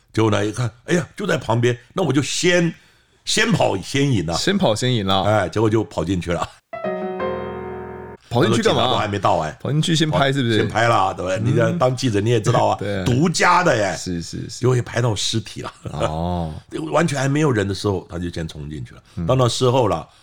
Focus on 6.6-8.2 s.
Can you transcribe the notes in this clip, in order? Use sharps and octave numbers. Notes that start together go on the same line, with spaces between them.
E5
F#3 D#5
F#3
E1 C5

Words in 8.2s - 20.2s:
跑进去干嘛？都还没到哎，跑进去先拍是不是？先拍了，对不对？你这当记者你也知道啊， 独家的耶，是是是，因为拍到尸体了哦，完全还没有人的时候，他就先冲进去了。到那时候了。